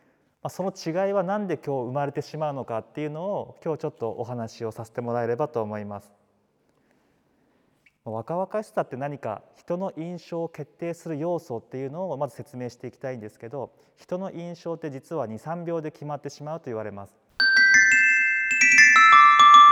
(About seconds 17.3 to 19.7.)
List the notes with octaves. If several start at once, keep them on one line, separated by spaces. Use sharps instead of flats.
G6
G6 B6
A6 C7
C7 E7
E7
B6 D7
D7
A6 C7
E6
D6
D6
D6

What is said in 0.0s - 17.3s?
まその違いは何で今日生まれてしまうのかっていうのを今日ちょっとお話をさせてもらえればと思います。若々しさって何か人の印象を決定する要素っていうのをまず説明していきたいんですけど人の印象って実は23秒で決まってしまうと言われます。